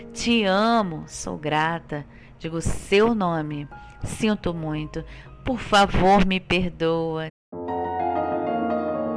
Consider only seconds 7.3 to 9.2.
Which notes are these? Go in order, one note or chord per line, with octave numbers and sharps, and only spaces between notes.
F2
F2 F#5 A#5
F2 F#5 A#5
F2 F5 G#5
F5
D#3 D#5
F2 D#5
A#3 C#5 F5
D#3
D#5
A#3
D#5
A#3 C#5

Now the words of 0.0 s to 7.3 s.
Te amo, sou grata. Digo seu nome. Sinto muito, por favor, me perdoa.